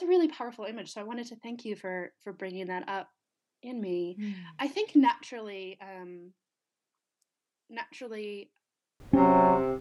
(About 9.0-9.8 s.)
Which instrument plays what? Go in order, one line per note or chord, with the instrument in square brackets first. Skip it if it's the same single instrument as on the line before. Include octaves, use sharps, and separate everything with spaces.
[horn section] C3 [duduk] F#3 [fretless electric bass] C#4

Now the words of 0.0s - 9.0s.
a really powerful image so i wanted to thank you for for bringing that up in me mm. i think naturally um naturally